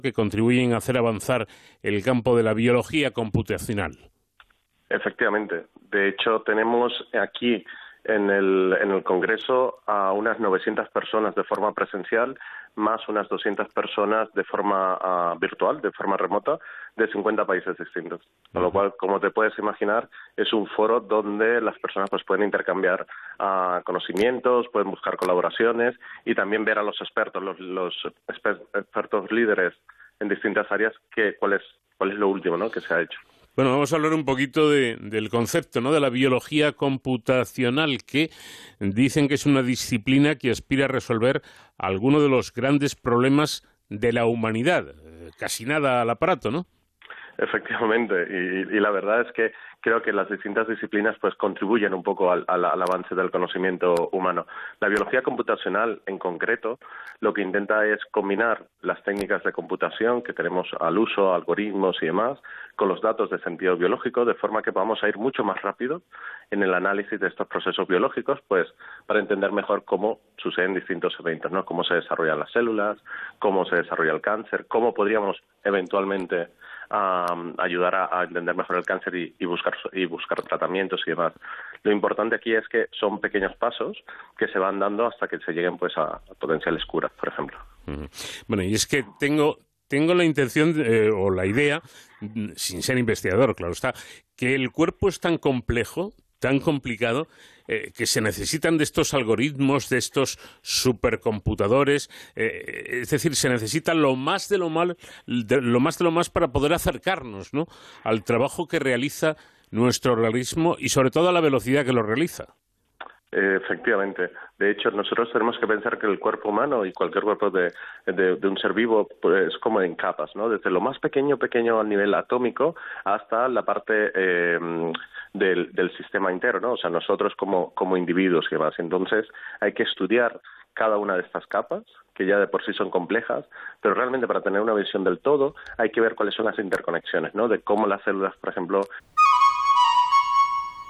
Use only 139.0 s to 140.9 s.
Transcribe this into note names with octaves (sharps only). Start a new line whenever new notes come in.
D#6
C#6
B5
C#6
C#6
B5
A#5
B5
C#6
C#6